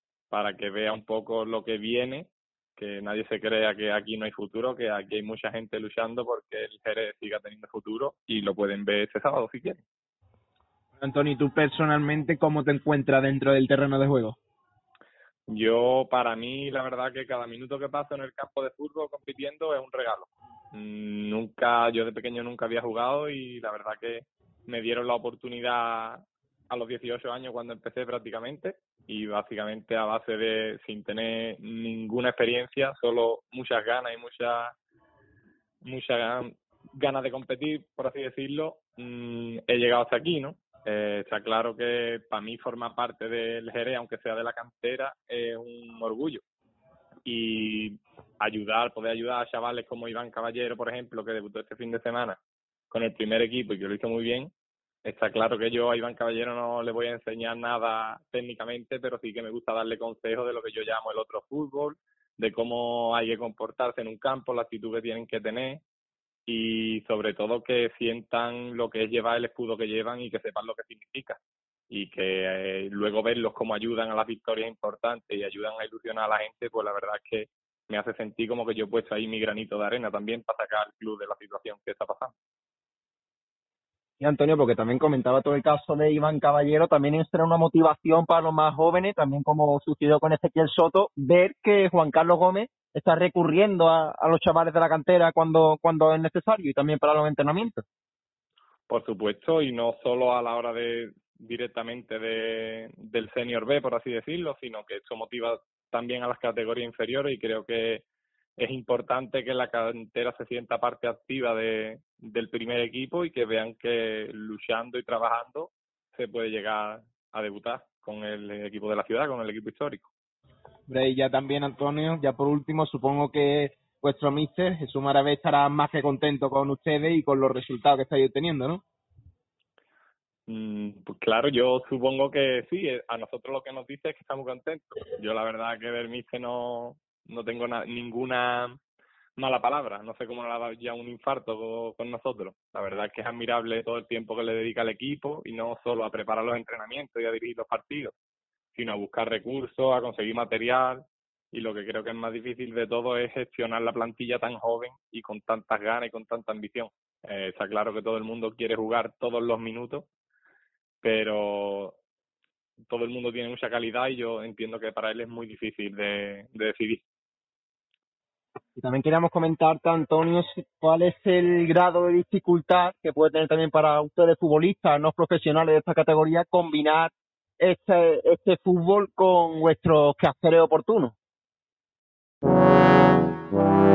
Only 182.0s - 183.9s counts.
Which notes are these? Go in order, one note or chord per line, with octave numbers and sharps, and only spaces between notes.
E2 C#3 F#3
G2 E3 G3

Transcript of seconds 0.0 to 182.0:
para que vea un poco lo que viene, que nadie se crea que aquí no hay futuro, que aquí hay mucha gente luchando porque el Jerez siga teniendo futuro y lo pueden ver este sábado si quieren. Antonio, ¿tú personalmente cómo te encuentras dentro del terreno de juego? Yo, para mí, la verdad que cada minuto que paso en el campo de fútbol compitiendo es un regalo. Mm, Nunca, yo de pequeño nunca había jugado y la verdad que me dieron la oportunidad a los 18 años cuando empecé prácticamente y básicamente a base de, sin tener ninguna experiencia, solo muchas ganas y muchas muchas ganas de competir, por así decirlo, mm, he llegado hasta aquí, ¿no? Eh, está claro que para mí formar parte del Jerez, aunque sea de la cantera, es un orgullo. Y ayudar, poder ayudar a chavales como Iván Caballero, por ejemplo, que debutó este fin de semana con el primer equipo y que lo hizo muy bien, está claro que yo a Iván Caballero no le voy a enseñar nada técnicamente, pero sí que me gusta darle consejos de lo que yo llamo el otro fútbol, de cómo hay que comportarse en un campo, la actitud que tienen que tener y sobre todo que sientan lo que es llevar el escudo que llevan y que sepan lo que significa y que eh, luego verlos cómo ayudan a las victorias importantes y ayudan a ilusionar a la gente, pues la verdad es que me hace sentir como que yo he puesto ahí mi granito de arena también para sacar al club de la situación que está pasando. Y Antonio, porque también comentaba todo el caso de Iván Caballero, también es una motivación para los más jóvenes, también como sucedió con Ezequiel Soto, ver que Juan Carlos Gómez está recurriendo a, a los chavales de la cantera cuando, cuando es necesario y también para los entrenamientos. Por supuesto, y no solo a la hora de directamente de, del senior B, por así decirlo, sino que esto motiva también a las categorías inferiores y creo que es importante que la cantera se sienta parte activa de, del primer equipo y que vean que luchando y trabajando se puede llegar a debutar con el equipo de la ciudad, con el equipo histórico. Y ya también, Antonio, ya por último, supongo que vuestro mister, Jesús Maravé, estará más que contento con ustedes y con los resultados que estáis obteniendo, ¿no? Mm, pues claro, yo supongo que sí, eh, a nosotros lo que nos dice es que estamos contentos. Yo la verdad que del mister no, no tengo ninguna mala palabra, no sé cómo le ha dado ya un infarto con, nosotros. La verdad es que es admirable todo el tiempo que le dedica al equipo y no solo a preparar los entrenamientos y a dirigir los partidos, sino a buscar recursos, a conseguir material y lo que creo que es más difícil de todo es gestionar la plantilla tan joven y con tantas ganas y con tanta ambición. Eh, está claro que todo el mundo quiere jugar todos los minutos, pero todo el mundo tiene mucha calidad y yo entiendo que para él es muy difícil de decidir. Y también queríamos comentarte, Antonio, cuál es el grado de dificultad que puede tener también para ustedes futbolistas, no profesionales de esta categoría, combinar este, este fútbol con vuestros quehaceres oportunos.